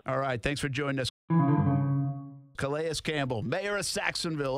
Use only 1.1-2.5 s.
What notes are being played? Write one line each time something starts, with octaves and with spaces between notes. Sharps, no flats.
E3
C#3
D3
G2
C#3